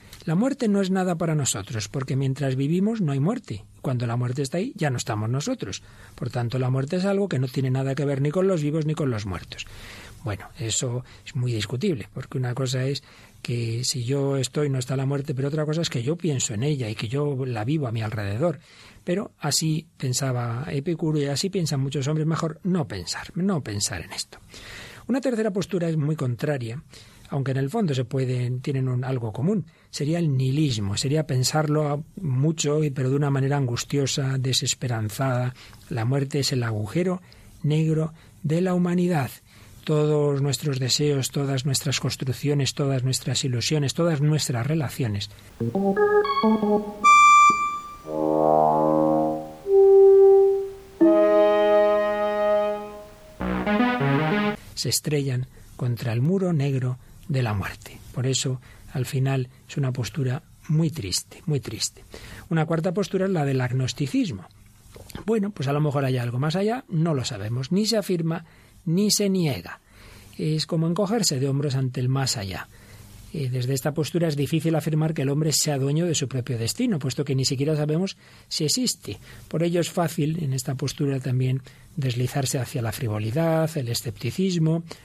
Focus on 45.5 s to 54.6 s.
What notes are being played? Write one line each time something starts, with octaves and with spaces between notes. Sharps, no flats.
A#2
G3
G#4
C#6
A3
G#3
D6
D#2
G4
G#3 E4 G#4 D#5
B1
G#3
B3
C#3
D#3
G#3